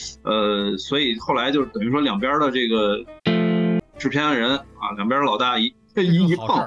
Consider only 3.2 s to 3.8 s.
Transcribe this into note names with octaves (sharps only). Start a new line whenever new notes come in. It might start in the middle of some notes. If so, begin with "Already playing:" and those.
F3 A3